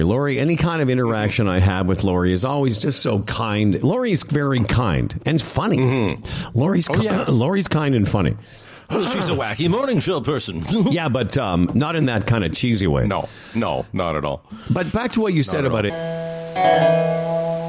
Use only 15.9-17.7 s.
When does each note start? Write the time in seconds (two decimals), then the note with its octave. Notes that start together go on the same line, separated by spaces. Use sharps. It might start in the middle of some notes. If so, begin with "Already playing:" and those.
Already playing: E3
16.56 F#3
16.64 E3
16.73 D#3
16.81 E3